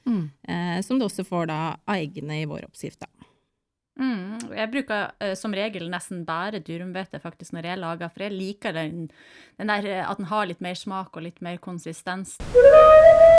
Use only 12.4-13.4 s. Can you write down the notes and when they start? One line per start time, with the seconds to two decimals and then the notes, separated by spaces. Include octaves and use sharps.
12.55 B4
12.63 C#5
12.71 D#5
13.03 E5
13.19 E5